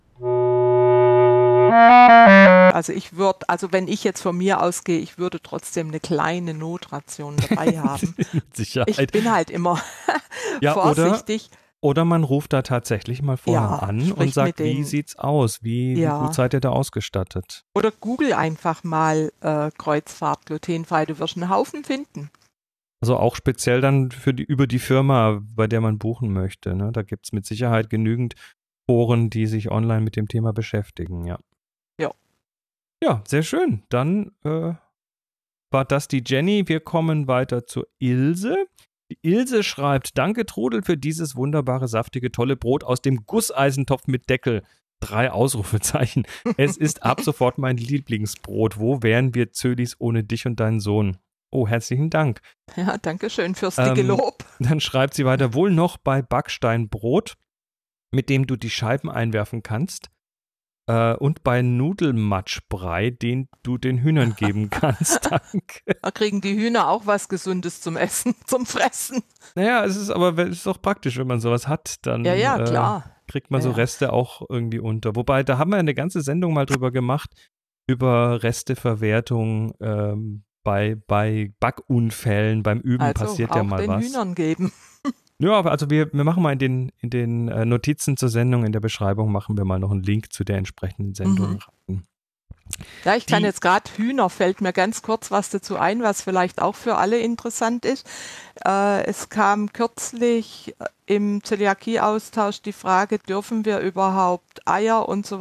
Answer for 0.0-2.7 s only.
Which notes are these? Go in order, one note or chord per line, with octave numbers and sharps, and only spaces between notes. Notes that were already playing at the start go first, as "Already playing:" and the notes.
B2
A#3
B3
A#3
G3
F#3